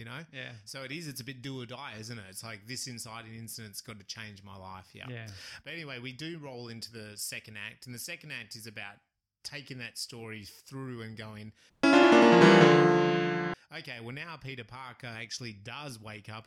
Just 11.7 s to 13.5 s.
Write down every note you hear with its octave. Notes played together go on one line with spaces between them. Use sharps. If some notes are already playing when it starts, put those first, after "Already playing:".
C#4 E4
D4 F4
C#4 E4
A#3 D4
A#3 D4
F3
E3 G3
D3 F3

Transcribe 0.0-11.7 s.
You know. Yeah. So it is. It's a bit do or die, isn't it? It's like this inciting incident's got to change my life. Yeah. Yeah. But anyway, we do roll into the second act, and the second act is about taking that story through and going,